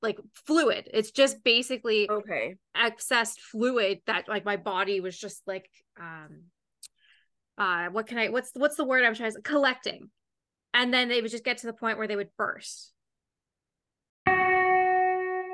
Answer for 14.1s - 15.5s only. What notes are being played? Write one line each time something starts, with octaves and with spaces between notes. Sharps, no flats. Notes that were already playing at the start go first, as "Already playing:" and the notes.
F#4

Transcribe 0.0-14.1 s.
like fluid. It's just basically okay excess fluid that like my body was just like um uh what can I what's what's the word I'm trying to say? collecting. And then they would just get to the point where they would burst.